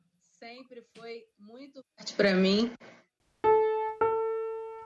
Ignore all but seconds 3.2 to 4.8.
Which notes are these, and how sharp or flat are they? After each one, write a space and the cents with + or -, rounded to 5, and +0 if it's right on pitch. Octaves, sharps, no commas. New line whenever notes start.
A4 -15
A4 +25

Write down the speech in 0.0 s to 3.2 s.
Sempre foi muito forte para mim